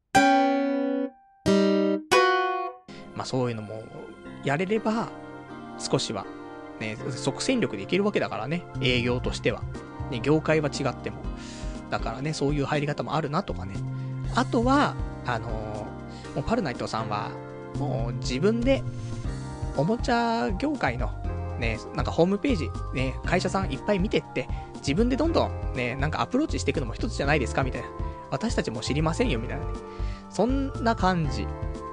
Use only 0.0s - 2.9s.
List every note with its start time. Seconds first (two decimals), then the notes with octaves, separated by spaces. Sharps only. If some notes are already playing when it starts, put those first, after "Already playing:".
0.15 B3 C#4 B4 G5
1.46 G3 D#4
2.12 F4 F#4 B4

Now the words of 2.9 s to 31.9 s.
まあ、そういうのも、やれれば、少しは、ね、即戦力でいけるわけだからね、営業としては。ね、業界は違っても。だからね、そういう入り方もあるなとかね。あとは、あのー、もうパルナイトさんは、もう自分で、おもちゃ業界のね、なんかホームページ、ね、会社さんいっぱい見てって、自分でどんどんね、なんかアプローチしていくのも一つじゃないですかみたいな。私たちも知りませんよみたいなね。そんな感じ